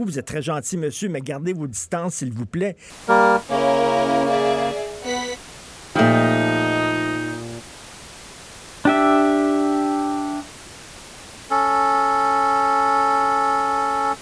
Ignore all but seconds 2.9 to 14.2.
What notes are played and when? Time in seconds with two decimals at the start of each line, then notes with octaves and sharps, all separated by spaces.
3.08 G3 A#3 A#4
3.50 C#3 A#3 C#4 E4 A#4
4.28 G#4 D5 E5
5.04 B3 F#5 B6
5.95 A#2 F3 A3 D#4 G4
8.85 D4 G4 E5
11.51 C#4 A4